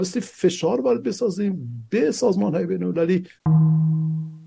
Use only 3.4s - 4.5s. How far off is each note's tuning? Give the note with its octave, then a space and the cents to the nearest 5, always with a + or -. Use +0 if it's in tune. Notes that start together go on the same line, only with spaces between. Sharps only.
D#3 +30